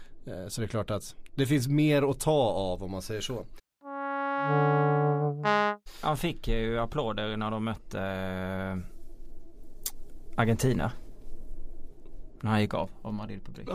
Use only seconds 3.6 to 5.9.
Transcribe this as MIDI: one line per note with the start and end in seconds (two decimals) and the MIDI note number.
3.84 5.30 61
4.40 5.66 50
5.44 5.70 56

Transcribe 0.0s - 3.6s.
Eh, så det är klart att det finns mer att ta av om man säger så.